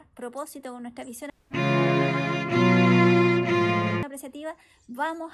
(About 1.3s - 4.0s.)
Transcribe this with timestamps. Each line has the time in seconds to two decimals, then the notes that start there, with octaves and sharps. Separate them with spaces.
1.54 C#3 E3 G#3 F4
2.50 B2 F#3 F4
3.45 A2 F3 G#3 F4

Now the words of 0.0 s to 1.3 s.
propósito, con nuestra visión